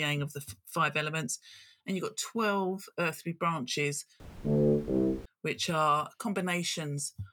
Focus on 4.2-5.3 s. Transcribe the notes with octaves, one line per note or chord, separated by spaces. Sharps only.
D2
C2